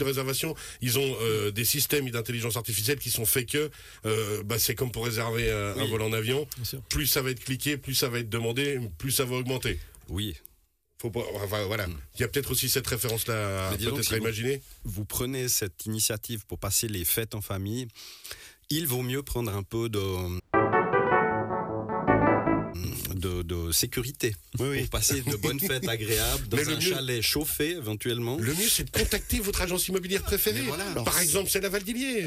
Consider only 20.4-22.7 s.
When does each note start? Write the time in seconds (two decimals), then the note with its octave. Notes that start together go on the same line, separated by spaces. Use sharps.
20.54 A2 E4 G4
20.73 F#3 A3 F#4 A4
20.92 A2 G4 B4
21.07 B4
21.11 F#3 A3 F#4 A4
21.31 A2
21.50 F#3 A3
21.69 A2
21.89 F#3 A3
22.08 A1 D4 F#4
22.22 D4
22.27 A2 G3 B3 E4
22.46 A1 E4